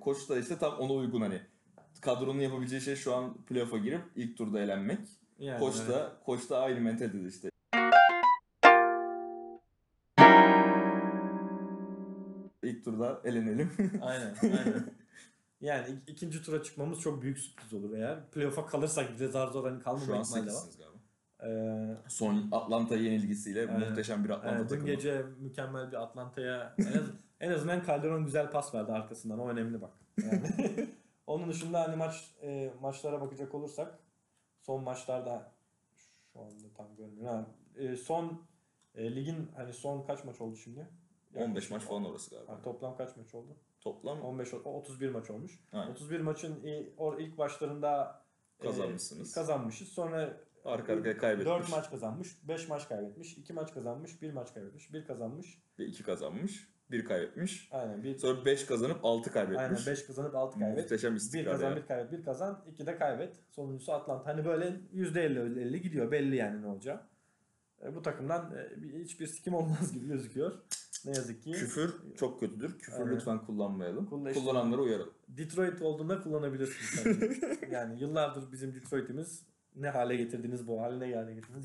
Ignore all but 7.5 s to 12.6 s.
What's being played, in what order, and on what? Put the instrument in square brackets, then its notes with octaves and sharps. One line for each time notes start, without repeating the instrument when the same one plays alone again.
[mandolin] A#3 F#4
F5 G5
F4
B5
[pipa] A#3 F4 G4
[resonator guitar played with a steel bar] F#3 G3 C#4 D#4 E4 A#4